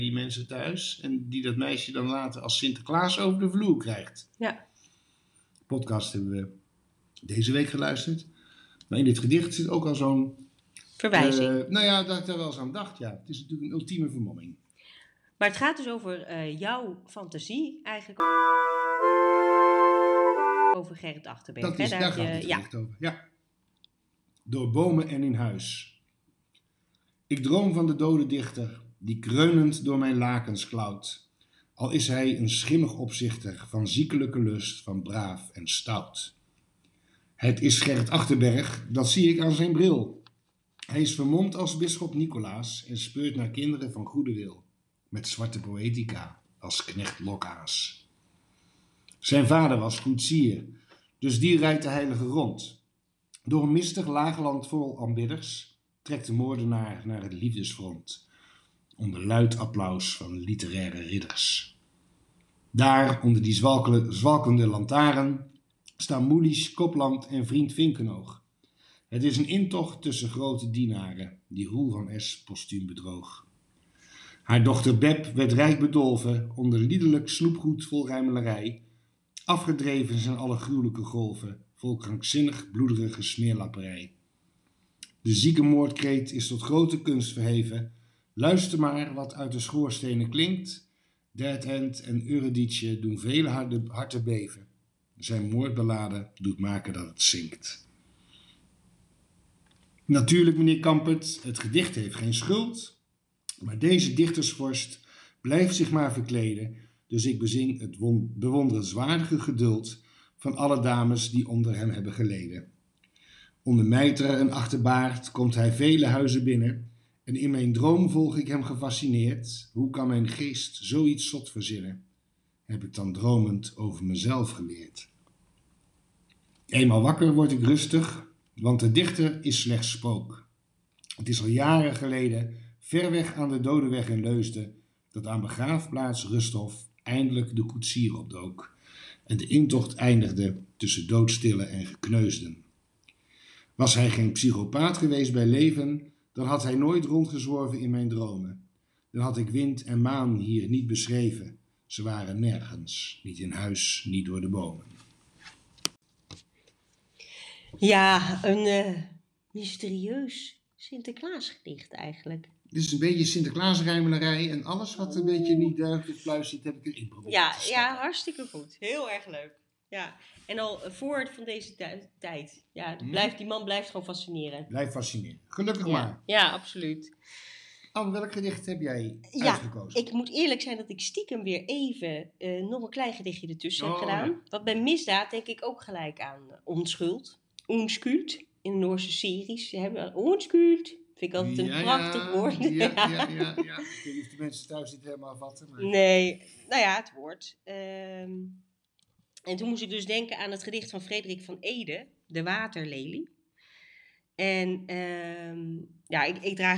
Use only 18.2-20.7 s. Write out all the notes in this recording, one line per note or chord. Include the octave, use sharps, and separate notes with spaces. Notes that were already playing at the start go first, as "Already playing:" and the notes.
Already playing: E4 B4 D6
F4 A4 C5 C6
B5
D4 G4 B4 A5